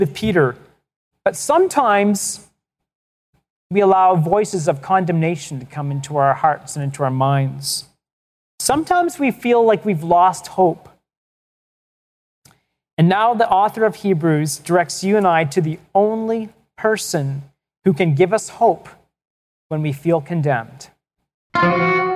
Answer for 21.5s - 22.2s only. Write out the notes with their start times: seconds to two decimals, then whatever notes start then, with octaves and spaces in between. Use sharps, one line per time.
21.55 F4
21.63 F3
21.70 F#4